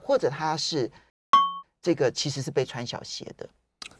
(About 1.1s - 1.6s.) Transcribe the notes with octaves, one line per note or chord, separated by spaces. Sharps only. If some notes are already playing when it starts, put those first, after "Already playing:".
C#6